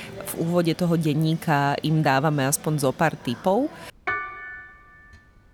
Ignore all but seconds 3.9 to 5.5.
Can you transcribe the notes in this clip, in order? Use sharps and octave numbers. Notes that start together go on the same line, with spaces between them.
D6 F#6 A6 C#7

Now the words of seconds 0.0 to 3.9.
v úvode toho denníka im dávame aspoň zo pár typov,